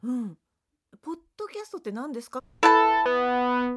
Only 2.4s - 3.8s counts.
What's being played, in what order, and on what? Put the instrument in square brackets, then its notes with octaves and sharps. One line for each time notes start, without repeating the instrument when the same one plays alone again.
[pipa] E4 B4 A5 [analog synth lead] A4
[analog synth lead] B3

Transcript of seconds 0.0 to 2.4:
うんポッドキャストって何ですか？